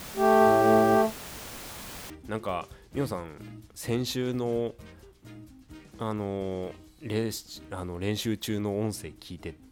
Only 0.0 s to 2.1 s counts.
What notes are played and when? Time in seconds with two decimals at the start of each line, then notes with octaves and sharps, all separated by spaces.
0.16 A3 G4
0.40 A2
0.64 A3
0.87 A3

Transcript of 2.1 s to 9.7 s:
なんかみおさん先週のあのーあの練習中の音声聞いて